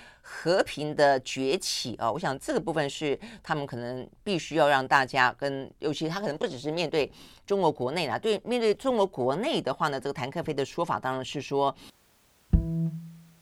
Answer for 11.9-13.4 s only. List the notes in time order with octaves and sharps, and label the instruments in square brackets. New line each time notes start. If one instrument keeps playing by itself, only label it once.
[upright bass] E3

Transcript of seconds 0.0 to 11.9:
和平的崛起啊，我想这个部分是他们可能必须要让大家跟，尤其他可能不只是面对中国国内啦，对面对中国国内的话呢，这个谭克非的说法当然是说，